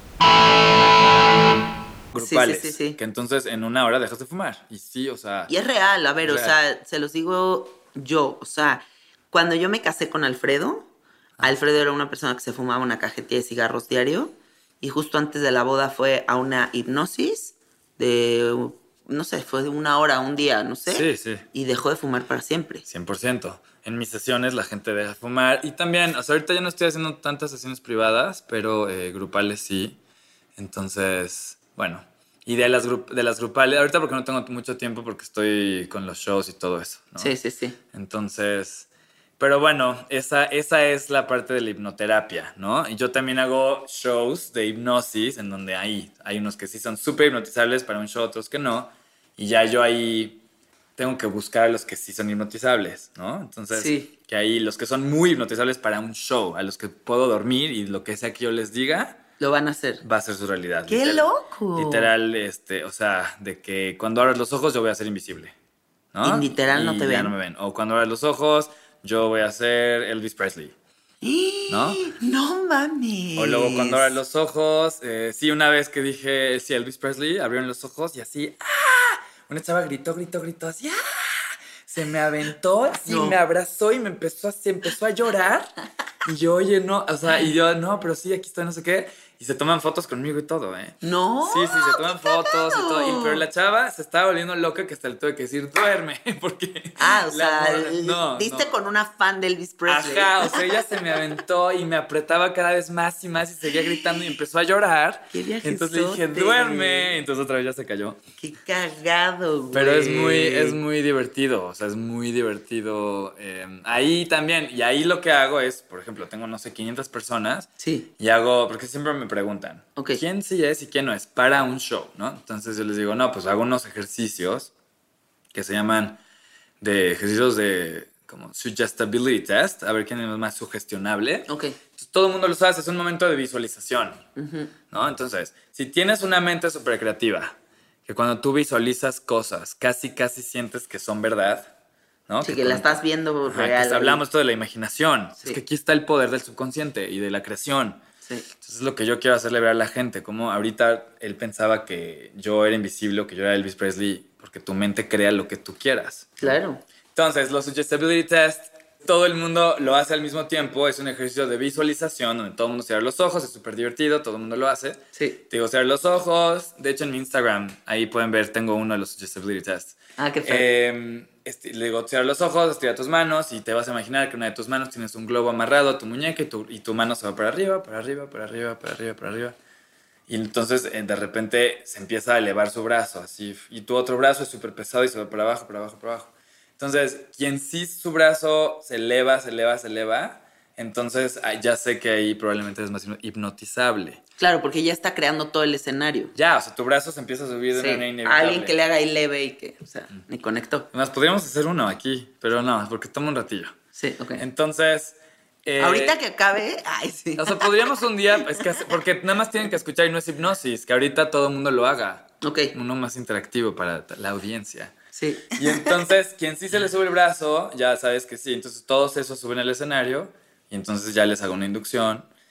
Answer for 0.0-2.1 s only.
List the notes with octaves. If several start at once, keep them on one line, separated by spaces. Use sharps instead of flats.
E3 A3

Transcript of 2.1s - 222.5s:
sí, Grupales. sí, sí. Que entonces en una hora dejas de fumar. Y sí, o sea... Y es real, a ver, o sea, se los digo yo, o sea, cuando yo me casé con Alfredo. Alfredo era una persona que se fumaba una cajetilla de cigarros diario y justo antes de la boda fue a una hipnosis de, no sé, fue de una hora, un día, no sé. Sí, sí. Y dejó de fumar para siempre. 100%. En mis sesiones la gente deja de fumar. Y también, o sea, ahorita ya no estoy haciendo tantas sesiones privadas, pero eh, grupales sí. Entonces, bueno. Y de las, de las grupales, ahorita porque no tengo mucho tiempo porque estoy con los shows y todo eso. ¿no? Sí, sí, sí. Entonces, pero bueno, esa, esa es la parte de la hipnoterapia, ¿no? Y yo también hago shows de hipnosis en donde hay, hay unos que sí son súper hipnotizables para un show, otros que no. Y ya yo ahí tengo que buscar a los que sí son hipnotizables, ¿no? Entonces, Sí. que ahí los que son muy hipnotizables para un show, a los que puedo dormir y lo que sea que yo les diga, Lo van a hacer. va a ser su realidad. ¡Qué literal. loco! Literal, este, o sea, de que cuando abras los ojos yo voy a ser invisible. ¿no? Y literal no te ya ven. no me ven. O cuando abras los ojos yo voy a ser Elvis Presley. ¿No? No mames. O luego cuando abras los ojos, eh, sí, una vez que dije, sí, Elvis Presley, abrieron los ojos y así, ¡ah! Una chava gritó, gritó, gritó, así, ¡ah! Se me aventó, así, No. me abrazó y me empezó a, se empezó a llorar. Y yo, oye, no, o sea, y yo, no, pero sí, aquí está, no sé qué. Y se toman fotos conmigo y todo, ¿eh? No. Sí, sí, se toman fotos y todo. Y, pero la chava se estaba volviendo loca que hasta le tuve que decir, duerme, porque... Ah, o sea, morra- no, diste no. con una fan de Elvis Presley. Ajá, o sea, ella se me aventó y me apretaba cada vez más y más y seguía gritando y empezó a llorar. Qué. Entonces le dije, duerme. Entonces otra vez ya se cayó. Qué cagado, güey. Pero es muy, es muy divertido, o sea, es muy divertido. eh, ahí también, y ahí lo que hago es, por ejemplo, tengo, no sé, 500 personas Sí. y hago, porque siempre me preguntan, Ok. ¿quién sí es y quién no es para un show, no? Entonces yo les digo, no, pues hago unos ejercicios que se llaman de ejercicios de como suggestibility test, a ver quién es más sugestionable. Ok. Entonces, todo el mundo lo sabe, es un momento de visualización, ¿no? Entonces, si tienes una mente súper creativa, que cuando tú visualizas cosas, casi, casi sientes que son verdad, ¿no? Sí, que la cuando- estás viendo Ajá, real. que hablamos todo de la imaginación. Sí. Es que aquí está el poder del subconsciente y de la creación. Sí. Entonces es lo que yo quiero hacerle ver a la gente, como ahorita él pensaba que yo era invisible o que yo era Elvis Presley, porque tu mente crea lo que tú quieras. Claro. Entonces, los Suggestibility Test, todo el mundo lo hace al mismo tiempo, es un ejercicio de visualización donde todo el mundo cierra los ojos, es súper divertido, todo el mundo lo hace. Sí. Te digo, cierra los ojos, de hecho en mi Instagram, ahí pueden ver, tengo uno de los Suggestibility Tests. Ah, qué feo. Eh, este, le digo, cierra los ojos, estira tus manos y te vas a imaginar que una de tus manos tienes un globo amarrado a tu muñeca y tu, y tu mano se va para arriba, para arriba, para arriba, para arriba, para arriba. Y entonces eh, de repente se empieza a elevar su brazo así y tu otro brazo es súper pesado y se va para abajo, para abajo, para abajo. Entonces, quien sí su brazo se eleva, se eleva, se eleva, entonces ah, ya sé que ahí probablemente es más hipno- hipnotizable. Claro, porque ya está creando todo el escenario. Ya, o sea, tu brazo se empieza a subir de Sí. una manera inevitable. Alguien que le haga ahí leve y que, o sea, ni conectó. Además, podríamos hacer uno aquí, pero no, porque toma un ratillo. Sí, ok. Entonces. eh, Ahorita que acabe, ay, sí. O sea, podríamos un día, es que hace- porque nada más tienen que escuchar y no es hipnosis, que ahorita todo el mundo lo haga. Ok, Uno más interactivo para la audiencia. Sí. Y entonces, quien sí se le sube el brazo, ya sabes que sí. Entonces, todos esos suben al escenario y entonces ya les hago una inducción